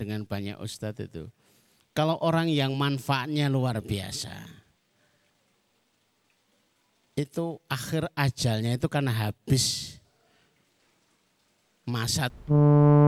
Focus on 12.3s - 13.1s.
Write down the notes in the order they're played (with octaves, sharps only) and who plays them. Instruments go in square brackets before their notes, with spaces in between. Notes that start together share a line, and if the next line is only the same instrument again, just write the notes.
[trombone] D3